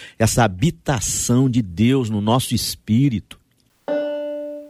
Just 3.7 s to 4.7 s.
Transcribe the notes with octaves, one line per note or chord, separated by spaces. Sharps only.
D4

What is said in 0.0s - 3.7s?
essa habitação de Deus no nosso espírito.